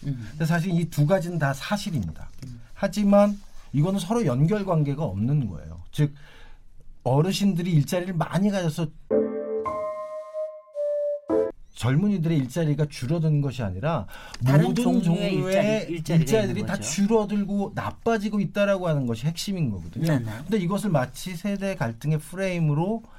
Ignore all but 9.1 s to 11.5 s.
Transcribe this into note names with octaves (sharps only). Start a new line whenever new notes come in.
A3 C4 D4
D#5 C6
D5
E4 A4 C5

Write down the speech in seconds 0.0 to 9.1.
음. 근데 사실 이 두 가지는 다 사실입니다. 음. 하지만 이거는 서로 연결 관계가 없는 거예요. 즉 어르신들이 일자리를 많이 가져서